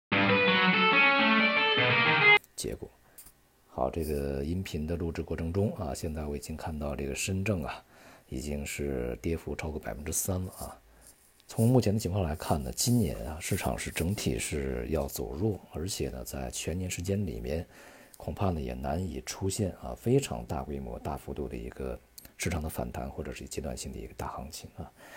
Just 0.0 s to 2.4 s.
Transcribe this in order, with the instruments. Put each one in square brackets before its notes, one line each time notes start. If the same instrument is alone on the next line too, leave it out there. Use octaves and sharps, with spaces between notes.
[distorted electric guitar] G2
B4
F#3
A4
C#4
A3
D5
A4
B2
A#3
D#3
G#4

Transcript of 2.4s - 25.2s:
结果。好，这个音频的录制过程中啊，现在我已经看到这个深证啊，已经是跌幅超过百分之三了啊。从目前的情况来看呢，今年啊市场是整体是要走弱，而且呢在全年时间里面，恐怕呢也难以出现啊非常大规模、大幅度的一个市场的反弹，或者是阶段性的一个大行情啊。